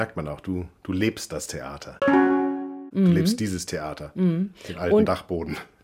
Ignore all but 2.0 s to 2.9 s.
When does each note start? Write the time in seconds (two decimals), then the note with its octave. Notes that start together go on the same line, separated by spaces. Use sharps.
2.02 C#5
2.08 C#4
2.13 F#4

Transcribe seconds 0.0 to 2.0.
merkt man auch. Du, du lebst das Theater.